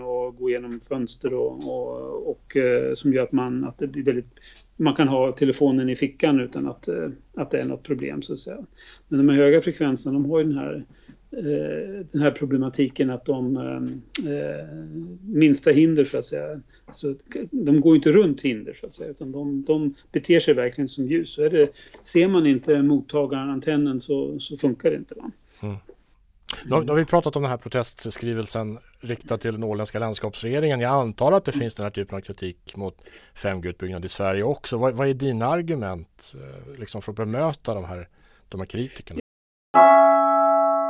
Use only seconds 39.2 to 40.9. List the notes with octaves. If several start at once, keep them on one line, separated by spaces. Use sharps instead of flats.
C#4 E5 C#6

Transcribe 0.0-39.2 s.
och går igenom fönster och, och, och eh, som gör att man, att det blir väldigt, man kan ha telefonen i fickan utan att, att det är något problem så att säga. Men de här höga frekvenserna de har ju den här Eh, Eh, den här problematiken att de eh, eh, minsta hinder så att säga, så de går inte runt hinder så att säga utan de, de beter sig verkligen som ljus. Så är det, ser man inte mottagarantennen så, så funkar det inte. Va? Mm. Nu, har, nu har vi pratat om den här protestskrivelsen riktad till den åländska landskapsregeringen. Jag antar att det finns den här typen av kritik mot 5G-utbyggnad i Sverige också. Vad, vad är dina argument liksom för att bemöta de här, de här kritikerna?